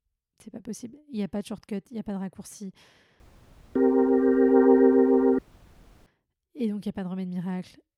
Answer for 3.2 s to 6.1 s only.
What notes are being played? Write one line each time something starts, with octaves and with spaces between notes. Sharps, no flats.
C4 G4 A#4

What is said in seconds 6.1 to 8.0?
Et donc il n'y a pas de remède miracle